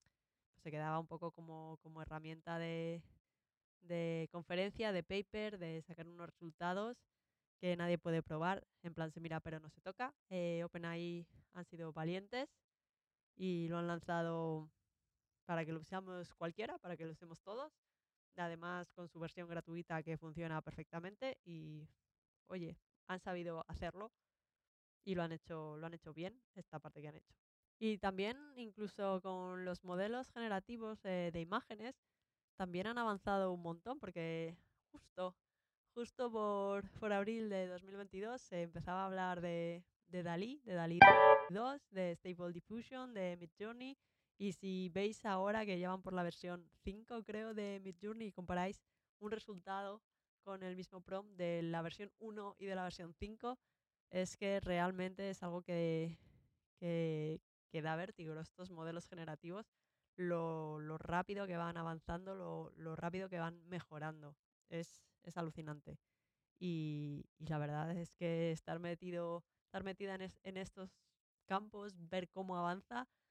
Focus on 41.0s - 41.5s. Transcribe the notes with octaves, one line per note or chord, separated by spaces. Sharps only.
A4 C#5 D5 G5 B5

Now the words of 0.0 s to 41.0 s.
pues se quedaba un poco como, como herramienta de, de conferencia, de paper, de sacar unos resultados que nadie puede probar. En plan, se mira pero no se toca. Eh, OpenAI han sido valientes y lo han lanzado para que lo usemos cualquiera, para que lo usemos todos. Además, con su versión gratuita que funciona perfectamente y, oye, han sabido hacerlo y lo han hecho, lo han hecho bien, esta parte que han hecho. Y también, incluso con los modelos generativos de, de imágenes, también han avanzado un montón porque justo, justo por, por abril de 2022 se empezaba a hablar de, de Dalí, de Dalí